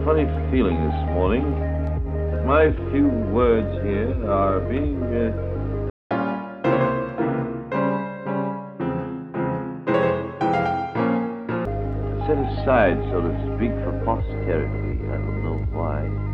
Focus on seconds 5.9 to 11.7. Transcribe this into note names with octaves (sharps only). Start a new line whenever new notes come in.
A#2 G3 C#4 F4
C#2 C3 E3 A#3 F4 C5
C#5
C5
C#2 C3 E3 A#3 F4
C#3 G3 C#4 C5
C#3 G3 C#4
E2 C#3 F3 G#3 C4
E2 C#3 F3 G#3 C4
F2 C3 E3 G#3 C5
C#5
C5
F2 C3 E3 G#3 G5
F5
G5
A#2 F3 A#3 C#4
A#2 F3